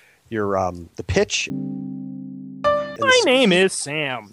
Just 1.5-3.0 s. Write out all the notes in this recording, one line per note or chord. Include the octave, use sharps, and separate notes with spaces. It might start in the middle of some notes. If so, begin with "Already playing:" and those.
Already playing: D3 G3 C4
D5 D6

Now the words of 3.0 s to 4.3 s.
My the name is Sam.